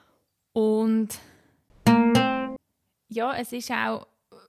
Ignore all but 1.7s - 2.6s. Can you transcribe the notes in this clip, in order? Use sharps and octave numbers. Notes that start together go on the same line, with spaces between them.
A#3
C4